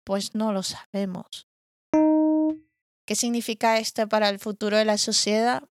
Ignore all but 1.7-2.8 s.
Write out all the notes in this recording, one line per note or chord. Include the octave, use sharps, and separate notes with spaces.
D#4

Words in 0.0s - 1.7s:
Pues no lo sabemos.